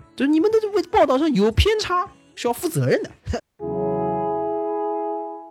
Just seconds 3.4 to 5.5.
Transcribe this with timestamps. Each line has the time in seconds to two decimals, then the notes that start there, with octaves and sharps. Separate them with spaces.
3.60 E2 C#3 F#3 E4 G#4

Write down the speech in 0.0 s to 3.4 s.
就是你们的这个报道上有偏差，是要负责任的，